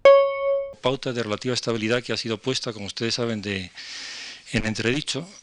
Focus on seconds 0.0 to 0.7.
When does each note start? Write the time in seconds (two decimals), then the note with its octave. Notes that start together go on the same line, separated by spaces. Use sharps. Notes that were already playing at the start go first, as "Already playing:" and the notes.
0.05 C#5